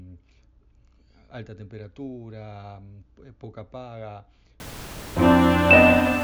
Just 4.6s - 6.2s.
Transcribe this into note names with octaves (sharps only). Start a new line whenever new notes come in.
F2 C4 D4 E4
B3 D#5 E7